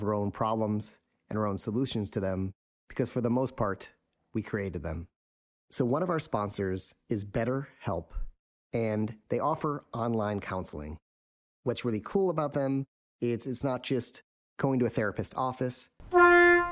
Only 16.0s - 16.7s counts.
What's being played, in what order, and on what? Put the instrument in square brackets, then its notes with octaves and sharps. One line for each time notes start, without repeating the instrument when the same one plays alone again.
[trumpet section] F4